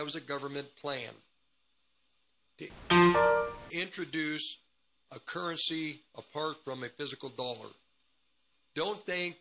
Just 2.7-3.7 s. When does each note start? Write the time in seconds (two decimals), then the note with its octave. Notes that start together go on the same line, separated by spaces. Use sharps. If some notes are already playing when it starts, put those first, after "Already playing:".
2.91 F3 A5 C6
3.14 A#4 D5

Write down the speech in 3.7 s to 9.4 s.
introduce a currency apart from a physical dollar. Don't think